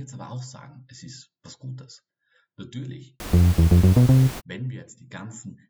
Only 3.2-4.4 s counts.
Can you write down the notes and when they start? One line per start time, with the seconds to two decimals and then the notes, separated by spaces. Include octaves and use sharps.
3.33 F2
3.58 E2
3.71 F2
3.83 F#2
3.96 B2
4.09 C3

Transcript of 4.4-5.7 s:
wenn wir jetzt die ganzen